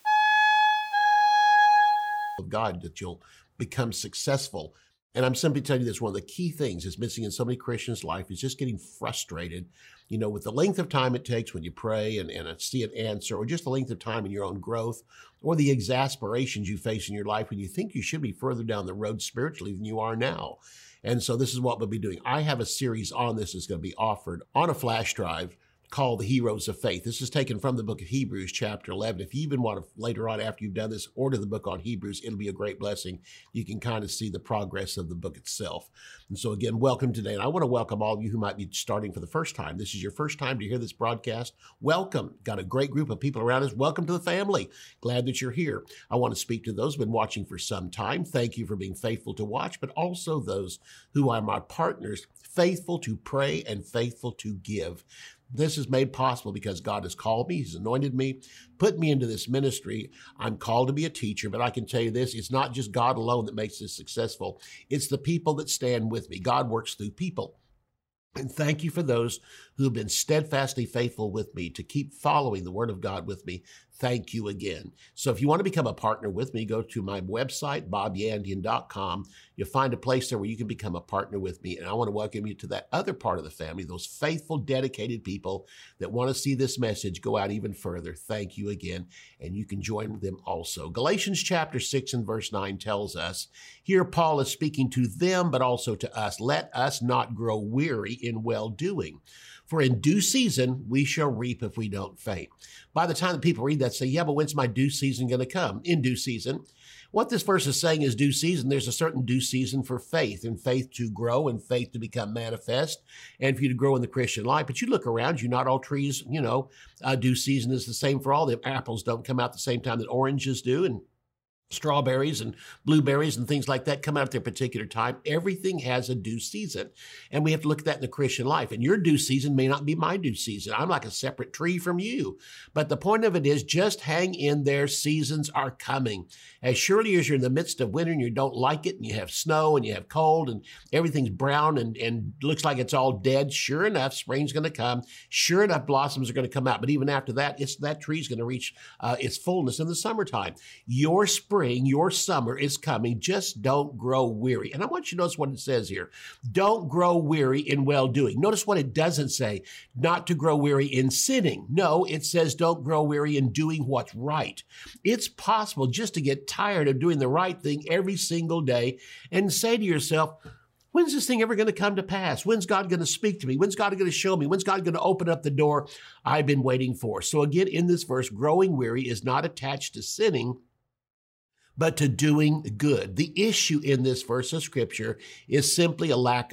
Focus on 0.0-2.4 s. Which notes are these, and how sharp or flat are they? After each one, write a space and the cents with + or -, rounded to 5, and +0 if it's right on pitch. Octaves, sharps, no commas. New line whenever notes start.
G#5 +40
G#5 +5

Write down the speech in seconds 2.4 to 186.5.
of God, that you'll become successful. And I'm simply telling you this one of the key things that's missing in so many Christians' life is just getting frustrated, you know, with the length of time it takes when you pray and, and uh, see an answer, or just the length of time in your own growth, or the exasperations you face in your life when you think you should be further down the road spiritually than you are now. And so this is what we'll be doing. I have a series on this that's going to be offered on a flash drive called the Heroes of Faith. This is taken from the book of Hebrews, chapter 11. If you even want to later on, after you've done this, order the book on Hebrews, it'll be a great blessing. You can kind of see the progress of the book itself. And so, again, welcome today. And I want to welcome all of you who might be starting for the first time. This is your first time to hear this broadcast. Welcome. Got a great group of people around us. Welcome to the family. Glad that you're here. I want to speak to those who've been watching for some time. Thank you for being faithful to watch, but also those who are my partners, faithful to pray and faithful to give. This is made possible because God has called me. He's anointed me, put me into this ministry. I'm called to be a teacher, but I can tell you this, it's not just God alone that makes this successful. It's the people that stand with me. God works through people. And thank you for those who have been steadfastly faithful with me to keep following the word of God with me thank you again. So if you want to become a partner with me, go to my website, bobyandian.com. You'll find a place there where you can become a partner with me. And I want to welcome you to that other part of the family, those faithful, dedicated people that want to see this message go out even further. Thank you again. And you can join them also. Galatians chapter 6 and verse 9 tells us here Paul is speaking to them, but also to us. Let us not grow weary in well doing. For in due season we shall reap if we don't faint. By the time that people read that, say, yeah, but when's my due season going to come? In due season. What this verse is saying is due season. There's a certain due season for faith and faith to grow and faith to become manifest and for you to grow in the Christian life. But you look around you, not all trees, you know, uh, due season is the same for all. The apples don't come out the same time that oranges do. And strawberries and blueberries and things like that come out at their particular time. Everything has a due season. And we have to look at that in the Christian life. And your due season may not be my due season. I'm like a separate tree from you. But the point of it is just hang in there. Seasons are coming. As surely as you're in the midst of winter and you don't like it and you have snow and you have cold and everything's brown and, and looks like it's all dead, sure enough, spring's going to come. Sure enough, blossoms are going to come out. But even after that, it's that tree's going to reach uh, its fullness in the summertime. Your spring spring, your summer is coming. Just don't grow weary. And I want you to notice what it says here. Don't grow weary in well doing. Notice what it doesn't say. Not to grow weary in sinning. No, it says don't grow weary in doing what's right. It's possible just to get tired of doing the right thing every single day and say to yourself, When's this thing ever going to come to pass? When's God going to speak to me? When's God going to show me? When's God going to open up the door I've been waiting for? So again, in this verse, growing weary is not attached to sinning but to doing good. The issue in this verse of scripture is simply a lack